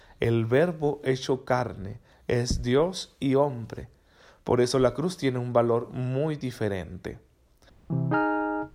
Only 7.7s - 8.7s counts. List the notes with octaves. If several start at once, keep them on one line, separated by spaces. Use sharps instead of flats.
C3 E3
D#4 G#4 D#5 G#5 A#5 F6